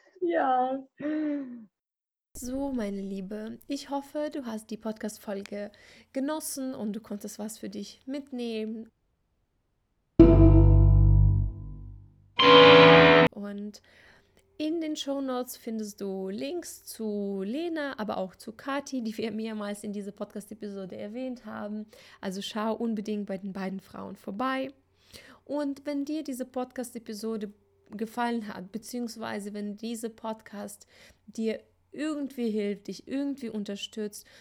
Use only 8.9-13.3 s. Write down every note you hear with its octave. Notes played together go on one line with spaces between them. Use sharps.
G1 E4
E2 C#4 D4 B4 C6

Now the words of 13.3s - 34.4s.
Und in den Show Notes findest du Links zu Lena, aber auch zu Kati, die wir mehrmals in dieser Podcast-Episode erwähnt haben. Also schau unbedingt bei den beiden Frauen vorbei. Und wenn dir diese Podcast-Episode gefallen hat, beziehungsweise wenn diese Podcast dir irgendwie hilft, dich irgendwie unterstützt,